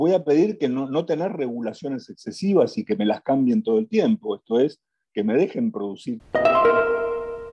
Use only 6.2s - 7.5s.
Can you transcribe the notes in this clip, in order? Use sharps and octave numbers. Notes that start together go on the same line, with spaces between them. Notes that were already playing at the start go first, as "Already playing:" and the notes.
D#5
E5
C6
A#4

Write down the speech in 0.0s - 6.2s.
voy a pedir que no, no, tener regulaciones excesivas y que me las cambien todo el tiempo, esto es, que me dejen producir